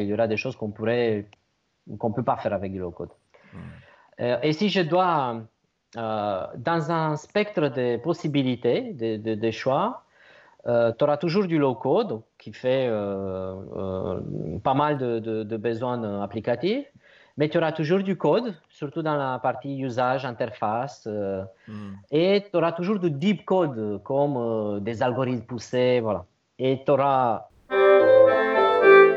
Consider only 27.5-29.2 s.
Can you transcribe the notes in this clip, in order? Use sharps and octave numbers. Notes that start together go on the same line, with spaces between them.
G3 C4 D5
A2 C5
A3 C4 A4
G2 A4
E3 A3 C4 G4